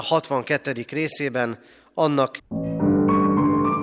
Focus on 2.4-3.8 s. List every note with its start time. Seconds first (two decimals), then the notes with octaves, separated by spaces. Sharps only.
2.51 A1
2.80 G2 D3
3.08 A1 C#6
3.37 G2 D3 C6
3.64 D6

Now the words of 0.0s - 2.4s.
62. részében, annak